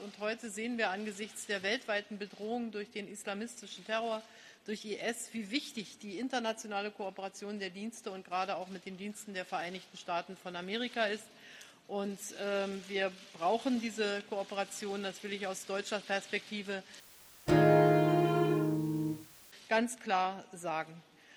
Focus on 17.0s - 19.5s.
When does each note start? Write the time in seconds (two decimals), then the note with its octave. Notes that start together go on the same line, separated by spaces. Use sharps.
17.48 D#2 A2 D#3 G#3 D#4 F4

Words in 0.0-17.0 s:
Und heute sehen wir angesichts der weltweiten Bedrohung durch den islamistischen Terror, durch IS, wie wichtig die internationale Kooperation der Dienste und gerade auch mit den Diensten der Vereinigten Staaten von Amerika ist. Und ähm, wir brauchen diese Kooperation, das will ich aus deutscher Perspektive